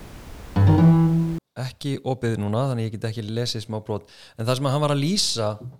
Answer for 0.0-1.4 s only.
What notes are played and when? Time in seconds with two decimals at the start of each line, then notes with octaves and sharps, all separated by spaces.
0.56 G2
0.67 D#3
0.78 E3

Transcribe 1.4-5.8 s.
ekki opið núna þannig ég get ekki lesið smá brot. En það sem að hann var að lýsa